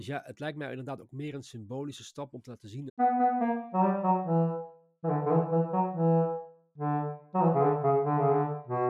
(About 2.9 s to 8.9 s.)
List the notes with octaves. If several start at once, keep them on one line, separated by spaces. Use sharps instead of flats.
B3
B3
A#3
F#3
G3
F#3
E3
E3
D3
D3
E3
E3
F#3
E3
D3
F#3
E3
C#3
D3
C#3
D3
C#3
D3
B2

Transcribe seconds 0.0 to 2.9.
Dus ja, het lijkt mij inderdaad ook meer een symbolische stap om te laten zien